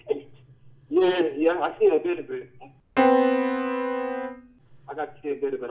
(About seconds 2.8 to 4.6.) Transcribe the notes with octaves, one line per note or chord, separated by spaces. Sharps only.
B3 C4